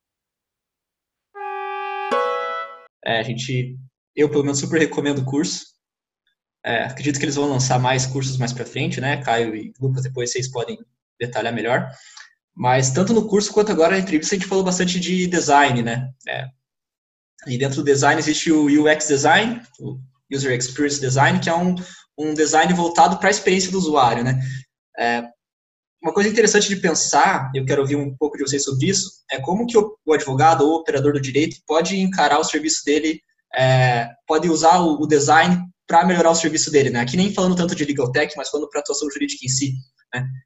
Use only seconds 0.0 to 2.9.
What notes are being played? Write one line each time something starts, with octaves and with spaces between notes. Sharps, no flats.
G4 G#5
B4 C#5 E5